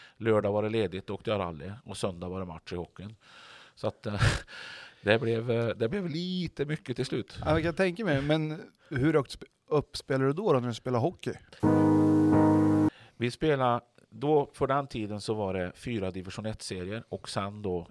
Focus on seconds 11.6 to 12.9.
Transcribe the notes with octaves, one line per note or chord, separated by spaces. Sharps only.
G#2 D#3 G#3 B3 D#4
G#2 D#3 G#3 B3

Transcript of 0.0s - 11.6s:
Lördag var det ledigt, då åkte jag rally och söndag var det match i hockeyn. Så att eh, det blev, eh, det blev lite mycket till slut. Ja, jag kan tänka mig, men hur högt upp spelar du då, då när du spelar hockey?